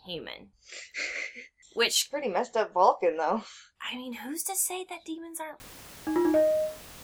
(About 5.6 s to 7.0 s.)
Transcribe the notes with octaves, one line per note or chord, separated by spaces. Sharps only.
D#4
F4
D#4
D#5